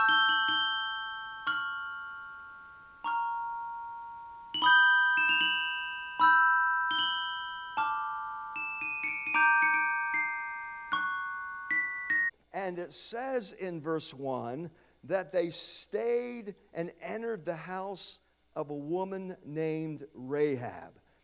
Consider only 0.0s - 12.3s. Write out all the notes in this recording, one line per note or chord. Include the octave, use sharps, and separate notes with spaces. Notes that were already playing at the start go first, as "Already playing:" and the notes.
Already playing: A5 C#6 E6 G6
G7
F#7
G7
C#6 F6 F#7
A#5 C#6 F6
F#7
B5 D#6 G6 G7
E7
F7
F#7
B5 E6 G6
G7
F#7
A5 D6 F6
E7
D#7
C#7
D7
D#7
A#5 D6 G6 D7
C#7
D7
C7
C#6 F#6
B6
A#6